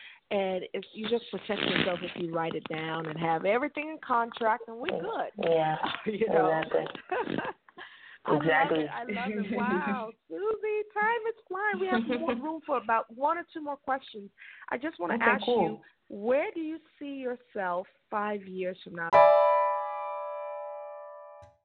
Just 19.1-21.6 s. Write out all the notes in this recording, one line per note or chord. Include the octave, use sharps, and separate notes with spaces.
D5 E5 G#5 B5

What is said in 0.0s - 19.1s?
And if you just protect yourself if you write it down and have everything in contract, and we're good. Yeah. you know. Exactly. I Exactly. love it. I love it. Wow, Susy, time is flying. We have more room for about one or two more questions. I just want to Okay, ask cool. you, where do you see yourself five years from now?